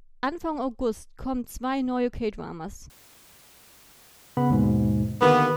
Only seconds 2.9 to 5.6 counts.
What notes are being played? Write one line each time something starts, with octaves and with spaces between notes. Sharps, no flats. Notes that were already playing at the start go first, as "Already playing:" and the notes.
C#3 B3 B5
D#2 G#2 B2
D3 D#3 A#3 B3 G4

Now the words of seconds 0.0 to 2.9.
Anfang August kommen zwei neue K-Dramas.